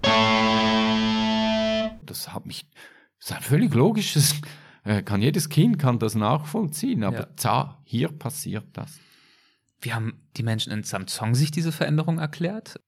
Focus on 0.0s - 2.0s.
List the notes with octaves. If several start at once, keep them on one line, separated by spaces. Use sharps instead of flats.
A3 C#5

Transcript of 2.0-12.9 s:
Das hat mich, das ist ein völlig logisches, äh, kann jedes Kind kann das nachvollziehen, aber ja. za, hier passiert das. Wie haben die Menschen in Samsung sich diese Veränderung erklärt?